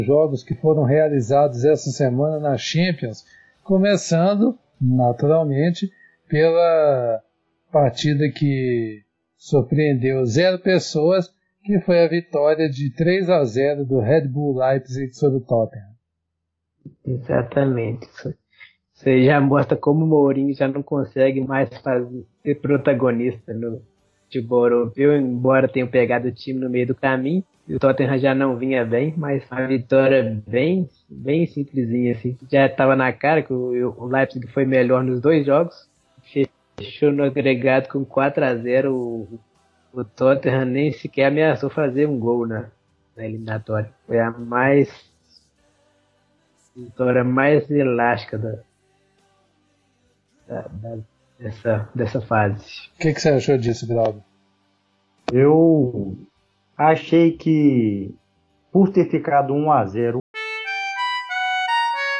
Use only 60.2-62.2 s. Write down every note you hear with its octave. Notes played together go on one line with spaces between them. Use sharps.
A4
G5
B5
F#5
A#5
C#5